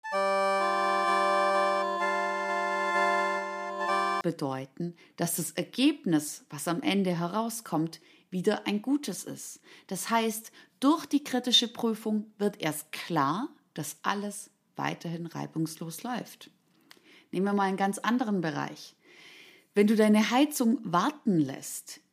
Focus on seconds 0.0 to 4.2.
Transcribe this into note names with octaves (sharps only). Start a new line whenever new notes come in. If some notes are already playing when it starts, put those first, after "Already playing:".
A5
G3 D5 G5
F4
G3
F4
G3 F5 A5
F4
G3
F4
A5
G3 D5 G5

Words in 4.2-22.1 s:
bedeuten, dass das Ergebnis, was am Ende herauskommt, wieder ein gutes ist. Das heißt, durch die kritische Prüfung wird erst klar, dass alles weiterhin reibungslos läuft. Nehmen wir mal einen ganz anderen Bereich. Wenn du deine Heizung warten lässt,